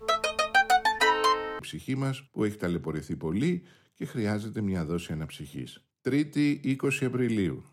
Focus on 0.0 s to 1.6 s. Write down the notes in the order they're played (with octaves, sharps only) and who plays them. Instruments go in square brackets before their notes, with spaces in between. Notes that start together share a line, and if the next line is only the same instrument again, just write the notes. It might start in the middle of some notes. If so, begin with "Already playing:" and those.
Already playing: [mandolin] A3
E5
D#5
D#5
G5
F#5
A5
C4 D#4 A4 B5
C6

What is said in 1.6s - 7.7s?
ψυχή μας που έχει ταλαιπωρηθεί πολύ και χρειάζεται μια δόση αναψυχής. Τρίτη 20 Απριλίου